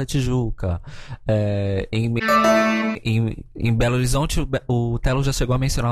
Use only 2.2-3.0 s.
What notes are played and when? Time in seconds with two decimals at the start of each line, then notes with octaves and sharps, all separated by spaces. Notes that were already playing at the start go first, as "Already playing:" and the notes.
Already playing: A3
2.28 D5
2.44 E4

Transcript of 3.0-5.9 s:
em, em Belo Horizonte o, o Telo já chegou a mencionar